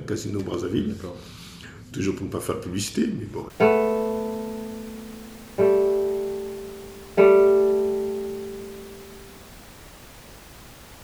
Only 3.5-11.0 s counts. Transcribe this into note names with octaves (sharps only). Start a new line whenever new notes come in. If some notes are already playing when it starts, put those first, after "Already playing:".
A3 B3
G3 A3
G3 A3